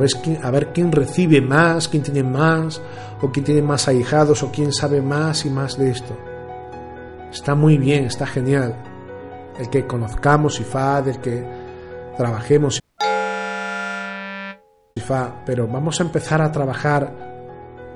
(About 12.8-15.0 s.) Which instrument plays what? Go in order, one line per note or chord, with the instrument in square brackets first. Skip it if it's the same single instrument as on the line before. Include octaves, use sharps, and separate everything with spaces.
[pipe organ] G3 [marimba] A4 C5 [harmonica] F5 [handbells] G#5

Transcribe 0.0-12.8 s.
ver, quién, a ver quién recibe más, quién tiene más, o quién tiene más ahijados, o quién sabe más y más de esto. Está muy bien, está genial. El que conozcamos IFA, el que trabajemos